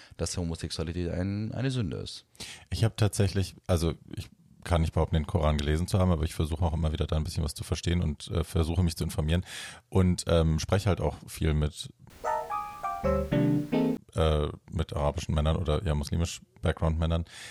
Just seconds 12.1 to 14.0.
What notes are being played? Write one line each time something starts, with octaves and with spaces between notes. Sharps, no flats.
A#4 D#5 E5 F#5 A5 A#5
G#5 D6 D#6
F5 G5 D6
D2 G3 C5 C#5 E6
C3 D#3 F3 G3 A#3 D4
E3 A#3 C4 D#4 G#4 A4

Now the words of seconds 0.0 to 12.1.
dass Homosexualität ein, eine Sünde ist. Ich habe tatsächlich, also ich kann nicht behaupten, den Koran gelesen zu haben, aber ich versuche auch immer wieder da ein bisschen was zu verstehen und äh, versuche mich zu informieren. Und ähm, spreche halt auch viel mit